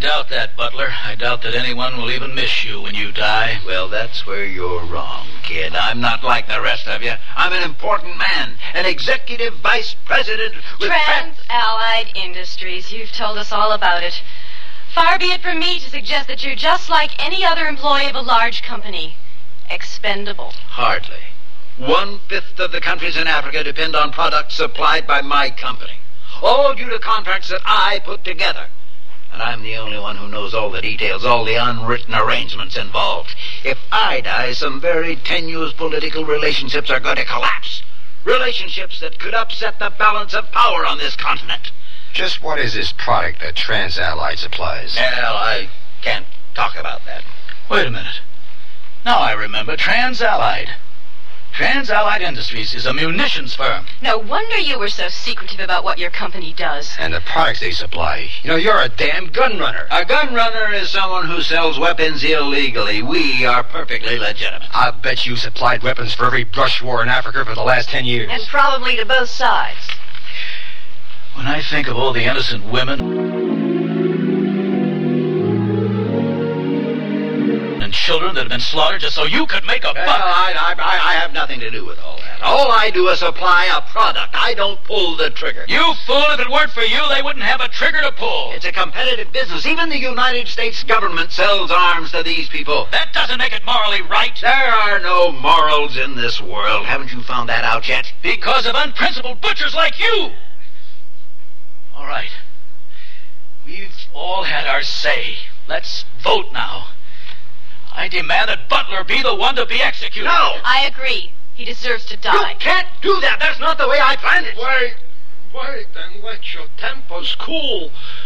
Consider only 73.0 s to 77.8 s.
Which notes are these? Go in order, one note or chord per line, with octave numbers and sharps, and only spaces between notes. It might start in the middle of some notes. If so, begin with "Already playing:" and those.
Already playing: F3 A#3 D#4 F#4
E3 A3 C#4 F4
F#4
E3 G3 B3 D4
F4
D#3 G3 B3 F4
F#4
A2 E3 G3 G#4
A4
D#3 F#3 A#3 C#4 A#4
D#3 G#3 B3 D4
A#4
C#3 F#3 A3 D4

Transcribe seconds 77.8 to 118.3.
and children that have been slaughtered just so you could make a buck. I, I, I I have nothing to do with all that. All I do is supply a product. I don't pull the trigger. You fool, if it weren't for you, they wouldn't have a trigger to pull. It's a competitive business. Even the United States government sells arms to these people. That doesn't make it morally right. There are no morals in this world. Haven't you found that out yet? Because of unprincipled butchers like you. All right. We've all had our say. Let's vote now. I demand that Butler be the one to be executed. No! I agree. He deserves to die. You can't do that. That's not the way I planned it. Wait, wait, and let your tempers cool.